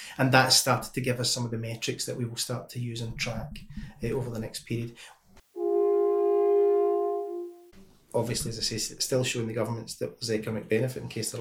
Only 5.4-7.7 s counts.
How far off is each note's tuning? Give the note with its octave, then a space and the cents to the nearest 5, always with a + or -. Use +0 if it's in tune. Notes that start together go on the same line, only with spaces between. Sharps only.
F4 +5 G#4 -40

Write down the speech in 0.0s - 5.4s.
and that started to give us some of the metrics that we will start to use and track uh, over the next period.